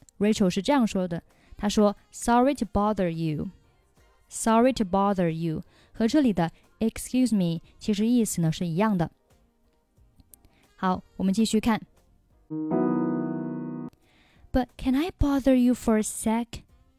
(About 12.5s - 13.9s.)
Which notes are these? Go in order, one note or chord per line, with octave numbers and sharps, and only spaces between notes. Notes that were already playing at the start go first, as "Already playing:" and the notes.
Already playing: D#3
F#3 B3 E4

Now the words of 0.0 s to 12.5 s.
Rachel 是这样说的，她说 “Sorry to bother you”。Sorry to bother you 和这里的 Excuse me 其实意思呢是一样的。好，我们继续看。